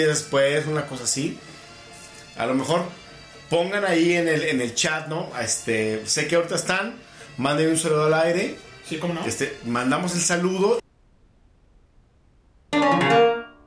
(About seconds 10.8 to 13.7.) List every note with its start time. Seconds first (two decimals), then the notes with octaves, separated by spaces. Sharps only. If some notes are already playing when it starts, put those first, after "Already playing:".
12.73 D4
12.82 C#4
12.91 F3
13.01 C#3
13.10 A#3